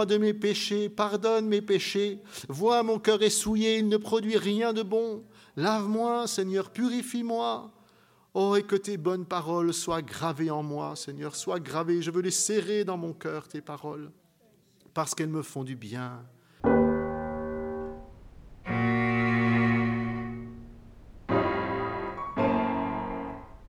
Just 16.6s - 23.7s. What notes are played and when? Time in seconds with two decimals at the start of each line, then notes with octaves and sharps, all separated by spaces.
16.64 D#2 B4
18.65 A#2 F#4
21.29 F2 A2 F3 G3 D#4 F4
22.17 C#6
22.36 F#2 A2 A#3 C5 A5 D#7